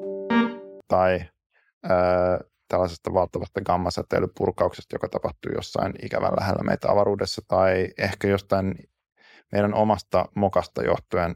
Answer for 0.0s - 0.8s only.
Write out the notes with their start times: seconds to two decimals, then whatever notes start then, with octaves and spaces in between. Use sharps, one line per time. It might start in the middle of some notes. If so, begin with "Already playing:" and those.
Already playing: G3 D4
0.30 A#3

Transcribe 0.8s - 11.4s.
tai ää, tällaisesta valtavasta gammasäteilypurkauksesta, joka tapahtuu jossain ikävän lähellä meitä avaruudessa tai ehkä jostain meidän omasta mokasta johtuen,